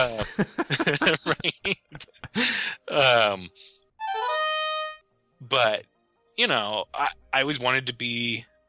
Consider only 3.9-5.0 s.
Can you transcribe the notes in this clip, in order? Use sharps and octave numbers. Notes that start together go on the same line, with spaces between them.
A5
G5
A4
B4
D#5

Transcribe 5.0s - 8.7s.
but you know, I, I always wanted to be